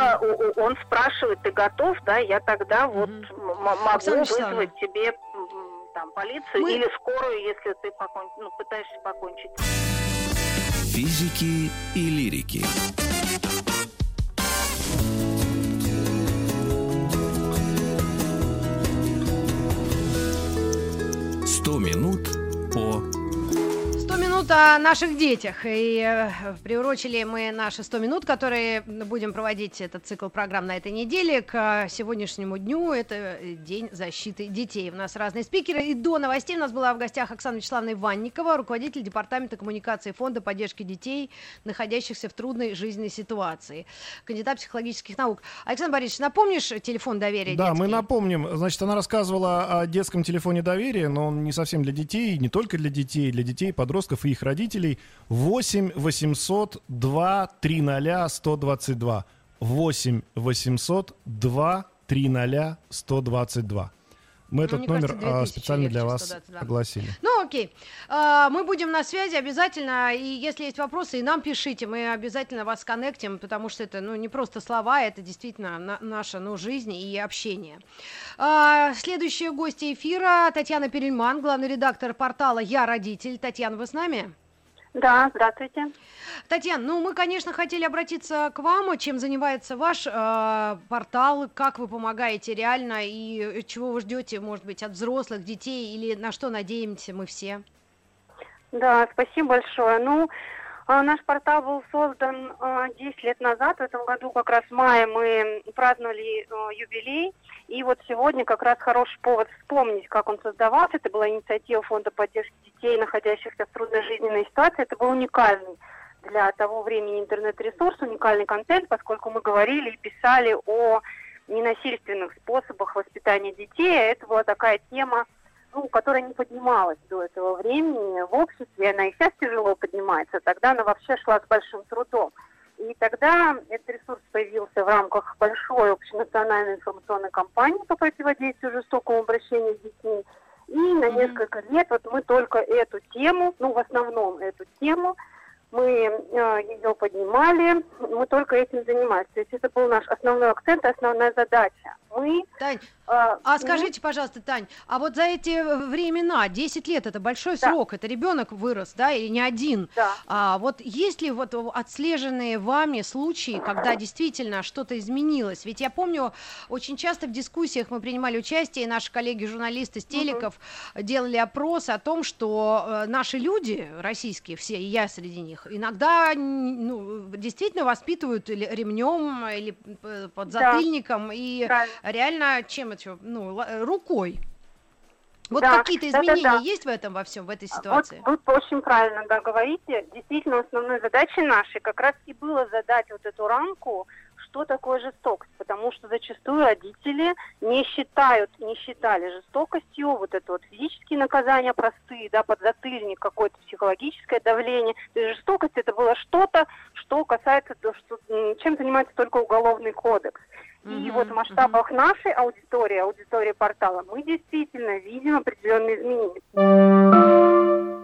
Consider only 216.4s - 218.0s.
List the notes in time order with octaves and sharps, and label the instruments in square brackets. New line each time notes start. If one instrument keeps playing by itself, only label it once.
[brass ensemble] G3 [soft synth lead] D5
[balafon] G#3 [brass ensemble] F4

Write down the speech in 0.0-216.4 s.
он, э, он спрашивает, ты готов, да, я тогда вот м- Оксана могу Вячеславовна. вызвать тебе там полицию Мы- или скорую, если ты покон- ну, пытаешься покончить. Физики и лирики. Минут о наших детях. И э, приурочили мы наши 100 минут, которые будем проводить этот цикл программ на этой неделе к сегодняшнему дню. Это э, День защиты детей. У нас разные спикеры. И до новостей у нас была в гостях Оксана Вячеславовна Иванникова, руководитель Департамента коммуникации Фонда поддержки детей, находящихся в трудной жизненной ситуации. Кандидат психологических наук. Александр Борисович, напомнишь телефон доверия Да, мы детский? напомним. Значит, она рассказывала о детском телефоне доверия, но он не совсем для детей, не только для детей, для детей, подростков и их родителей. 8 800 2 300 122. 8 800 2 300 122. Мы этот мне номер кажется, а, 2000 специально для вас 122. огласили. Ну, окей. А, Мы будем на связи обязательно. И если есть вопросы, и нам пишите. Мы обязательно вас коннектим, потому что это ну, не просто слова, это действительно на- наша ну, жизнь и общение. А, Следующие гости эфира Татьяна Перельман, главный редактор портала «Я родитель». Татьяна, вы с нами? Да, здравствуйте. Татьяна, ну мы, конечно, хотели обратиться к вам, чем занимается ваш э, портал, как вы помогаете реально и чего вы ждете, может быть, от взрослых, детей или на что надеемся мы все. Да, спасибо большое. Ну, а, наш портал был создан а, 10 лет назад. В этом году как раз в мае мы праздновали а, юбилей. И вот сегодня как раз хороший повод вспомнить, как он создавался. Это была инициатива Фонда поддержки детей, находящихся в трудной жизненной ситуации. Это был уникальный для того времени интернет-ресурс, уникальный контент, поскольку мы говорили и писали о ненасильственных способах воспитания детей. А Это была такая тема, ну, которая не поднималась до этого времени в обществе, она и сейчас тяжело поднимается, тогда она вообще шла с большим трудом. И тогда этот ресурс появился в рамках большой общенациональной информационной кампании по противодействию жестокому обращению с детьми. И на несколько лет вот мы только эту тему, ну, в основном эту тему, мы э, ее поднимали, мы только этим занимались. То есть это был наш основной акцент, основная задача. Мы Тань, э, а скажите, пожалуйста, Тань, а вот за эти времена, 10 лет, это большой Да. срок, это ребенок вырос, да, или не один. Да. А вот есть ли вот отслеженные вами случаи, когда действительно что-то изменилось? Ведь я помню, очень часто в дискуссиях мы принимали участие, и наши коллеги-журналисты с телеков делали опрос о том, что э, наши люди, российские все, и я среди них, иногда ну, действительно воспитывают или ремнем, или под Да. затыльником, и Правильно. реально чем это, ну, рукой. Вот Да, какие-то изменения есть в этом во всем, в этой ситуации? Вот вы очень правильно да, говорите. Действительно, основной задачей нашей как раз и было задать вот эту рамку, что такое жестокость, потому что зачастую родители не считают, не считали жестокостью вот это вот физические наказания простые, да, подзатыльник, какое-то психологическое давление. То есть жестокость это было что-то, что касается, то, что, чем занимается только уголовный кодекс. И Мгм, вот в масштабах нашей аудитории, аудитории портала, мы действительно видим определенные изменения.